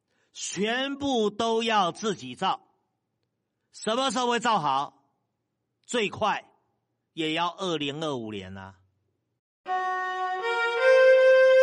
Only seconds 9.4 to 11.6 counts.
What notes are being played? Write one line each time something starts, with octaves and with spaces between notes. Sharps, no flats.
F#4
A#4
C5
C5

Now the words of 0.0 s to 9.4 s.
全部都要自己造。什么时候会造好？最快也要二零二五年啊。